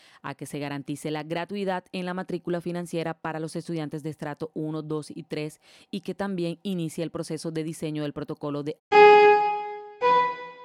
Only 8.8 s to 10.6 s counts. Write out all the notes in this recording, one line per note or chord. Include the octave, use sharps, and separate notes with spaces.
G#4
B4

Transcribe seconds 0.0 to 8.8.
a que se garantice la gratuidad en la matrícula financiera para los estudiantes de estrato 1, 2 y 3 y que también inicie el proceso de diseño del protocolo de